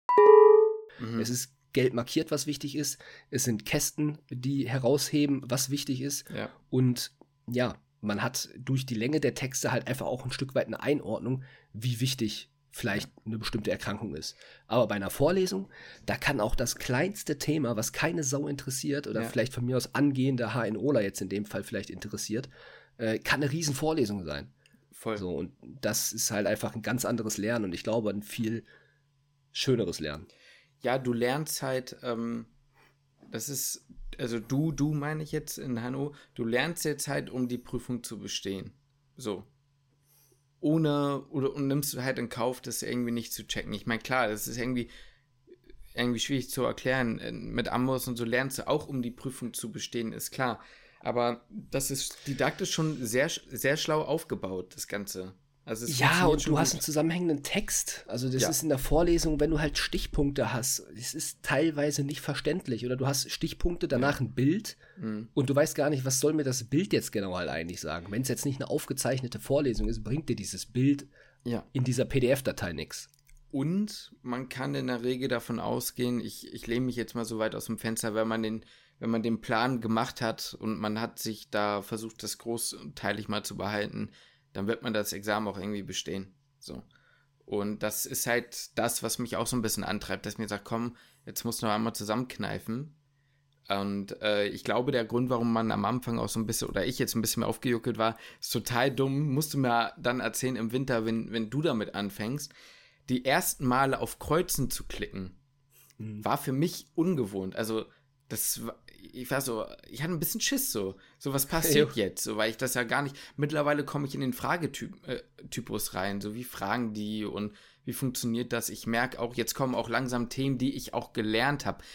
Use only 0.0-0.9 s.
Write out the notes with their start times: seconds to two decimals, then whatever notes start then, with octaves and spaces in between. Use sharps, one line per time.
0.09 B5
0.18 G#4
0.26 A4